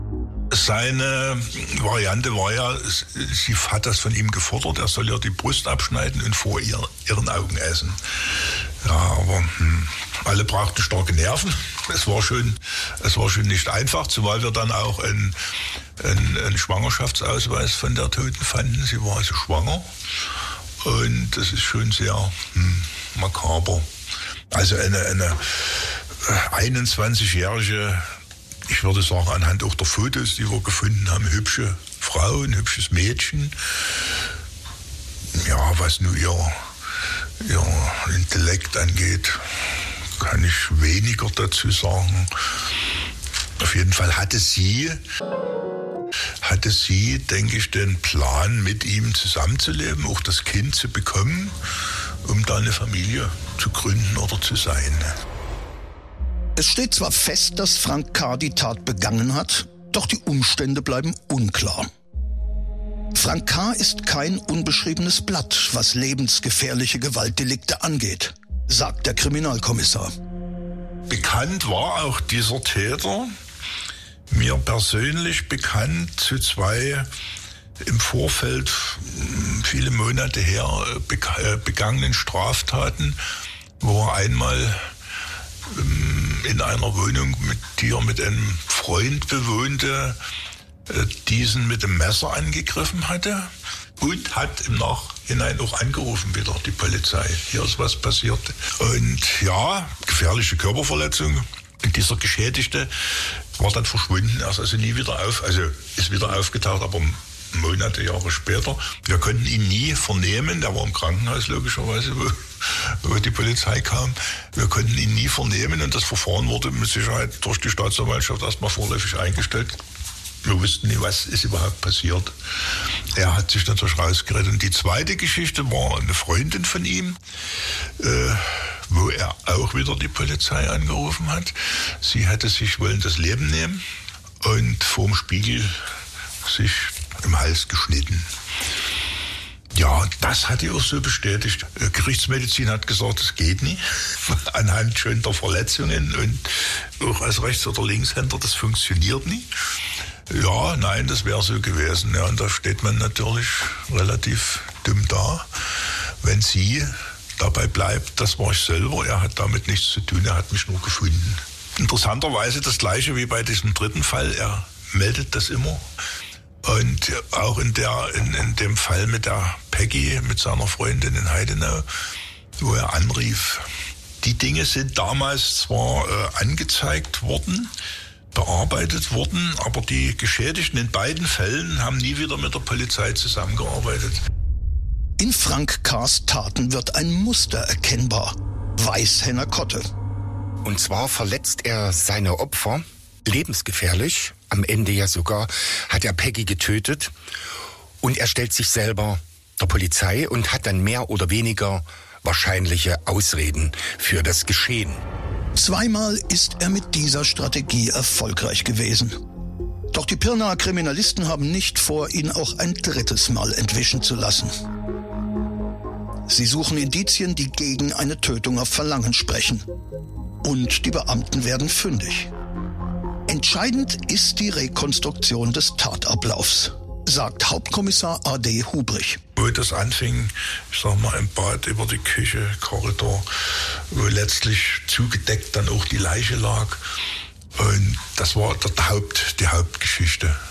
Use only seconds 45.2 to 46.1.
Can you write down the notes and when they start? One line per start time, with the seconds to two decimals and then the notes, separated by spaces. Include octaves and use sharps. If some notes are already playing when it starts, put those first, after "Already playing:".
Already playing: E2 C#3 F#3 A3 D4
45.32 C5
45.42 B4
45.54 A#4
45.63 F#4
45.94 F4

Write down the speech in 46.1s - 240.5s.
hatte sie, denke ich, den Plan, mit ihm zusammenzuleben, auch das Kind zu bekommen. um da eine Familie zu gründen oder zu sein. Es steht zwar fest, dass Frank K. die Tat begangen hat, doch die Umstände bleiben unklar. Frank K. ist kein unbeschriebenes Blatt, was lebensgefährliche Gewaltdelikte angeht, sagt der Kriminalkommissar. Bekannt war auch dieser Täter, mir persönlich bekannt zu zwei im Vorfeld hm, viele Monate her äh, begangenen Straftaten, wo er einmal ähm, in einer Wohnung, mit, die er mit einem Freund bewohnte, äh, diesen mit dem Messer angegriffen hatte und hat im Nachhinein auch angerufen wieder die Polizei. Hier ist was passiert. Und ja, gefährliche Körperverletzung. Und dieser Geschädigte war dann verschwunden. Er ist also nie wieder auf, also ist wieder aufgetaucht, aber Monate, Jahre später. Wir konnten ihn nie vernehmen. Der war im Krankenhaus logischerweise, wo, wo die Polizei kam. Wir konnten ihn nie vernehmen und das Verfahren wurde mit Sicherheit durch die Staatsanwaltschaft erstmal vorläufig eingestellt. Wir wussten nie, was ist überhaupt passiert. Er hat sich natürlich rausgerettet. Und die zweite Geschichte war eine Freundin von ihm, äh, wo er auch wieder die Polizei angerufen hat. Sie hätte sich wollen das Leben nehmen und vorm Spiegel sich im Hals geschnitten. Ja, das hat die auch so bestätigt. Äh, Gerichtsmedizin hat gesagt, es geht nicht. Anhand schon der Verletzungen und auch als Rechts- oder Linkshänder, das funktioniert nicht. Ja, nein, das wäre so gewesen. Ja, und da steht man natürlich relativ dumm da, wenn sie dabei bleibt, das war ich selber, er hat damit nichts zu tun, er hat mich nur gefunden. Interessanterweise das gleiche wie bei diesem dritten Fall, er meldet das immer. Und auch in, der, in, in dem Fall mit der Peggy, mit seiner Freundin in Heidenau, wo er anrief. Die Dinge sind damals zwar äh, angezeigt worden, bearbeitet worden, aber die Geschädigten in beiden Fällen haben nie wieder mit der Polizei zusammengearbeitet. In Frank K.'s Taten wird ein Muster erkennbar. Weißhenner Kotte. Und zwar verletzt er seine Opfer lebensgefährlich. Am Ende ja sogar hat er Peggy getötet. Und er stellt sich selber der Polizei und hat dann mehr oder weniger wahrscheinliche Ausreden für das Geschehen. Zweimal ist er mit dieser Strategie erfolgreich gewesen. Doch die Pirnaer Kriminalisten haben nicht vor, ihn auch ein drittes Mal entwischen zu lassen. Sie suchen Indizien, die gegen eine Tötung auf Verlangen sprechen. Und die Beamten werden fündig. Entscheidend ist die Rekonstruktion des Tatablaufs sagt Hauptkommissar A.D. Hubrich. Wo das anfing, ich sag mal, im Bad über die Küche, Korridor, wo letztlich zugedeckt dann auch die Leiche lag. Und das war der Haupt, die Hauptgeschichte.